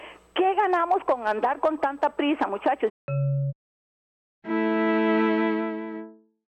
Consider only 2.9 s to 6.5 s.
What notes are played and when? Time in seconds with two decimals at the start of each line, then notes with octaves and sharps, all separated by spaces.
3.08 C#3
4.47 A3 E4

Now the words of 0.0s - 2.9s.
¿Qué ganamos con andar con tanta prisa, muchachos?